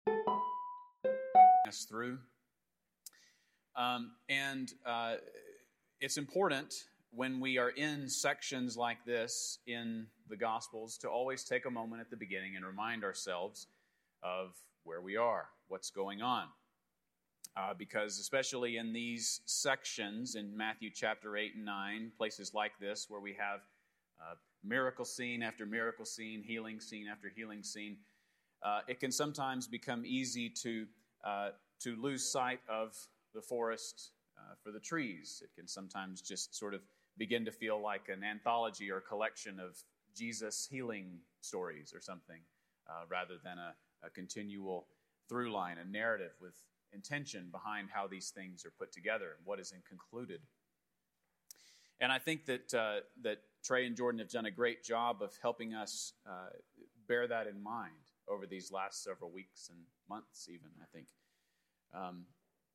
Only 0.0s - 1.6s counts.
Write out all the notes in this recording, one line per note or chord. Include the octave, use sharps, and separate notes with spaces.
A4
B5
C5
F#5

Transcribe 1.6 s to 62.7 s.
us through. Um, and uh, it's important when we are in sections like this in the Gospels to always take a moment at the beginning and remind ourselves of where we are, what's going on uh, because especially in these sections in Matthew chapter 8 and 9, places like this where we have uh, miracle scene after miracle scene, healing scene after healing scene, uh, it can sometimes become easy to, uh, to lose sight of the forest uh, for the trees. It can sometimes just sort of begin to feel like an anthology or collection of Jesus healing stories or something, uh, rather than a, a continual through line, a narrative with intention behind how these things are put together and what is concluded. And I think that, uh, that Trey and Jordan have done a great job of helping us uh, bear that in mind over these last several weeks and months, even, I think. Um,